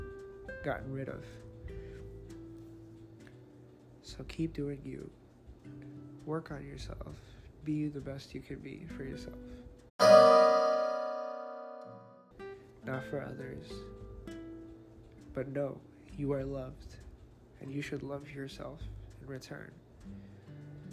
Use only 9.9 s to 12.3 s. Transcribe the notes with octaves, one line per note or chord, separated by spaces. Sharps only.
B3 C#4 A#4 B4 D5 D#5